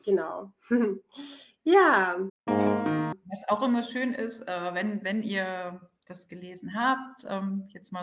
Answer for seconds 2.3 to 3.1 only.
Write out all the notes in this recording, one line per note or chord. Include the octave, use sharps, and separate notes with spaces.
G#2 A#3
A#3
D#3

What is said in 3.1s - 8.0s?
Was auch immer schön ist, äh, wenn, wenn ihr das gelesen habt, ähm, jetzt mal